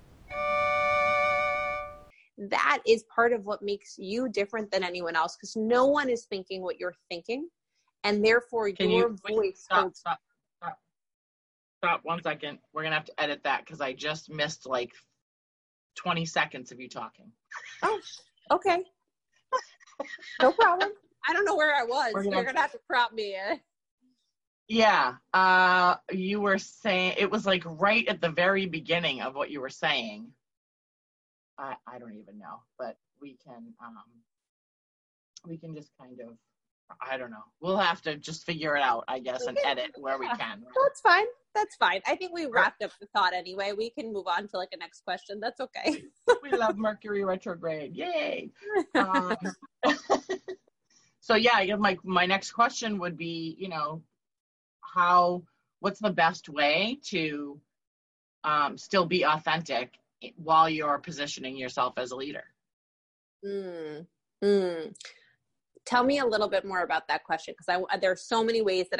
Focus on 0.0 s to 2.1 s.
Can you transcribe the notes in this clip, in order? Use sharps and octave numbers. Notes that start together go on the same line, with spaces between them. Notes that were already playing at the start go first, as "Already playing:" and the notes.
D5 F#5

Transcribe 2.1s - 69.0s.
that is part of what makes you different than anyone else because no one is thinking what you're thinking. And therefore, Can your you voice stop, holds. stop, stop, stop one second. We're gonna have to edit that because I just missed like 20 seconds of you talking. Oh, okay. no problem. I don't know where I was. Gonna You're going to have to prop me in. Yeah. Uh you were saying it was like right at the very beginning of what you were saying. I I don't even know, but we can um we can just kind of I don't know. We'll have to just figure it out, I guess, and edit where we can. That's fine. That's fine. I think we wrapped up the thought anyway. We can move on to like a next question. That's okay. we love Mercury retrograde. Yay. Um, so yeah, I guess my my next question would be, you know, how what's the best way to um, still be authentic while you're positioning yourself as a leader? Mm, mm. Tell me a little bit more about that question because I there are so many ways that